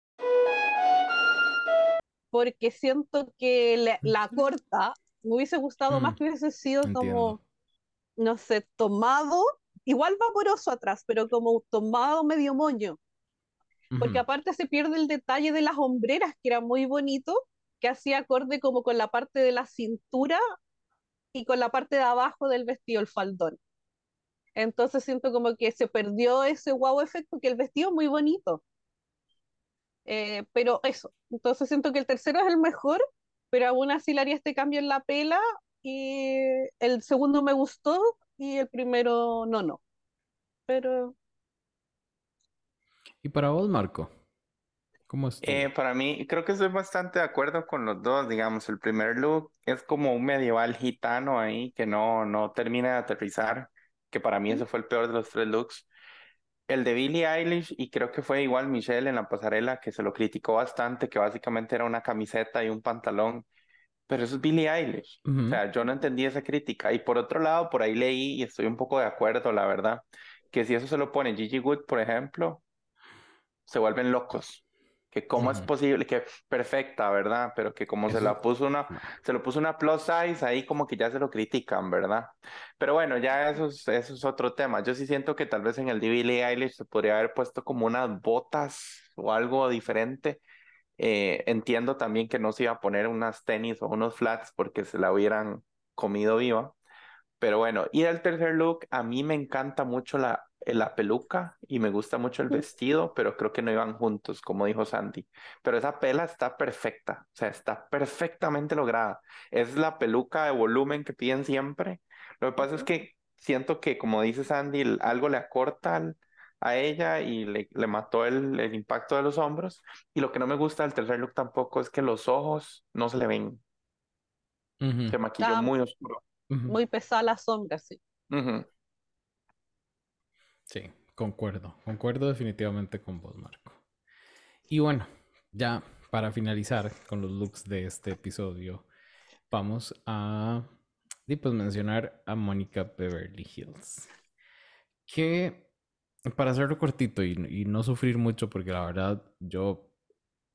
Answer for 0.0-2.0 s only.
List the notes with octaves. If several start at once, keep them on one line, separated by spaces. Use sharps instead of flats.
B4
G#5
F#5
F6
E5